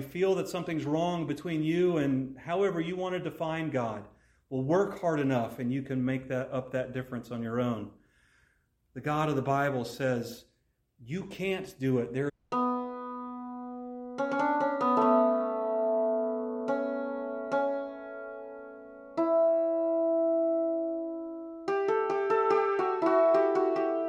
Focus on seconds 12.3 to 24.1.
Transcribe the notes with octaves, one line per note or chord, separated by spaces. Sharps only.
B3
C#4
C#4
D4
C#4
B3
A3 B3
C#4
C#4
E4
G4
A4
G4
A4
G4
F#4
E4 F#4
G4
F#4
G4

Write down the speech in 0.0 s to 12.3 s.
feel that something's wrong between you and however you want to define God. Well, work hard enough and you can make that up that difference on your own. The God of the Bible says, You can't do it. There